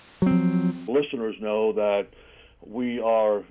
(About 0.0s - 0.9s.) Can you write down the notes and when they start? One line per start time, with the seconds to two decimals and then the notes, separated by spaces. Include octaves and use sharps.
0.22 F#3
0.26 C4
0.31 F3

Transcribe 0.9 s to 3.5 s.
listeners know that we are